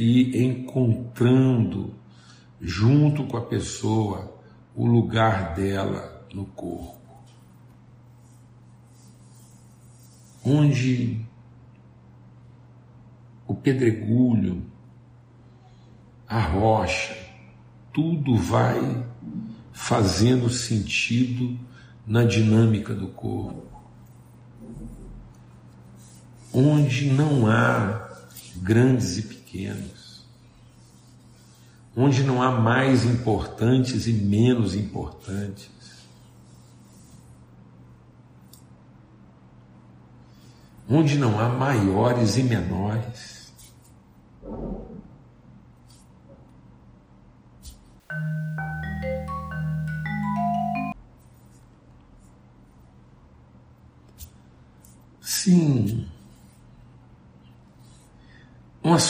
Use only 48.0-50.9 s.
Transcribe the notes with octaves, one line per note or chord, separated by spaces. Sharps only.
D#3
D#2
G3
C5
C#6
D#3
F#6
G#3
B5
F5
F#5
C4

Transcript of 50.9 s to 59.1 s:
Sim, umas